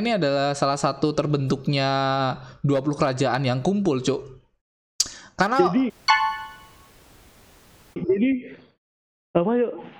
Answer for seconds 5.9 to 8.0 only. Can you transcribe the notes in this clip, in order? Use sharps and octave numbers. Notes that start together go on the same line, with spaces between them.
A5 C6 C#6 F#6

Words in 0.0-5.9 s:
ini adalah salah satu terbentuknya 20 kerajaan yang kumpul, Cuk. Karena Jadi